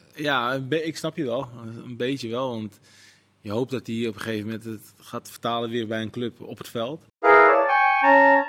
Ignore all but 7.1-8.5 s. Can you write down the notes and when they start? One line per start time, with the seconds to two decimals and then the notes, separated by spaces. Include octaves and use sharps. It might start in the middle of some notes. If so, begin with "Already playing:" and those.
7.24 E4 G#4 A#4 B4 F5
7.47 C#5 D5 A5
7.68 G5 G#5 C#6
8.03 C#4 A5 A#5